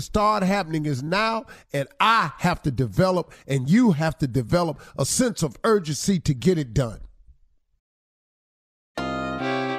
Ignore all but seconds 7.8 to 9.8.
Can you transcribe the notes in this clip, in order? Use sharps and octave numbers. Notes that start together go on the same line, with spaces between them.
C2 F4 D#5
C3 E4 G4 C#5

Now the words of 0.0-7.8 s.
start happening is now, and I have to develop, and you have to develop a sense of urgency to get it done.